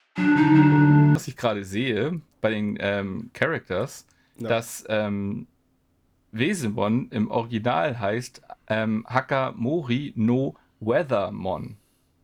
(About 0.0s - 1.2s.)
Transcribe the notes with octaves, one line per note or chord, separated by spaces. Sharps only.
F#3 D4
D3 D#4
F#3 D4
D3
A3